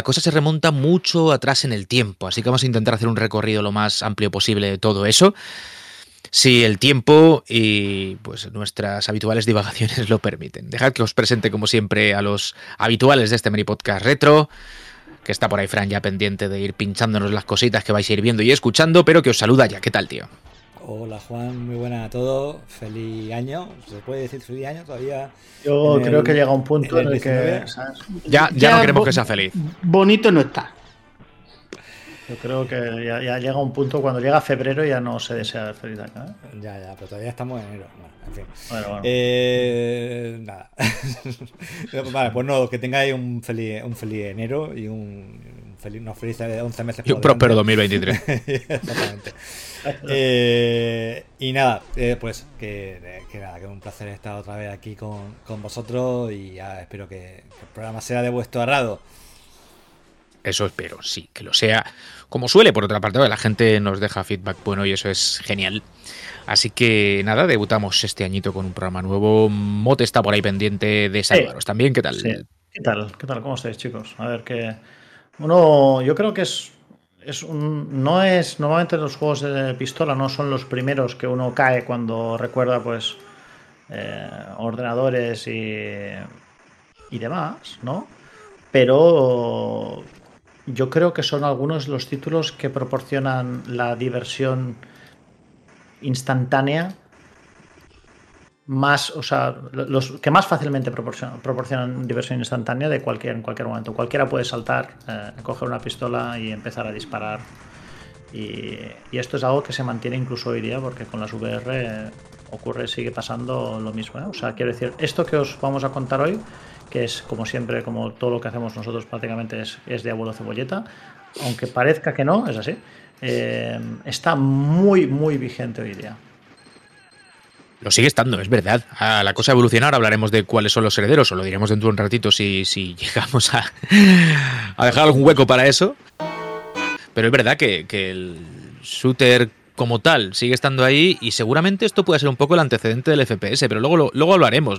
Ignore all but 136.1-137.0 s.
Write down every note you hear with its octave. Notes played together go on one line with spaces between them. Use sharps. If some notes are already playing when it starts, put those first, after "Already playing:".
E3 A3 D#4 F#4
F#2 D#4 E4 B4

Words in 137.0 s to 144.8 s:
Pero es verdad que, que el shooter como tal sigue estando ahí y seguramente esto puede ser un poco el antecedente del FPS, pero luego, luego lo haremos,